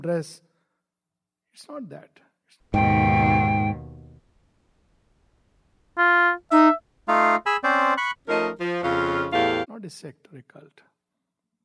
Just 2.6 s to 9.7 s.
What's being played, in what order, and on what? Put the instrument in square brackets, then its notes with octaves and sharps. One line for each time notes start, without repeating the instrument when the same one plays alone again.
[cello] D#2 B2 [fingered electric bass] G#2 [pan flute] G5
[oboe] F4
[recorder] D#4 [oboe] E5
[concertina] A3 D#4 F4 F5
G#4 G#5 B5 E6
C4 C#4 C5 D5
B5 C#6 F#6
[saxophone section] F3 A3 C#4 D#4 A#4 D#5
F3
F2 C#3 C#4 F4
E2 A2 A3 G4 F5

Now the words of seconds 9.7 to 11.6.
not a sect or a cult.